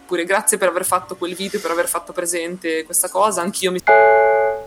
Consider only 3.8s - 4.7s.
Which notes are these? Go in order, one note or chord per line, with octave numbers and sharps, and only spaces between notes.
A4 C#5 E5 G#5 F#6 C7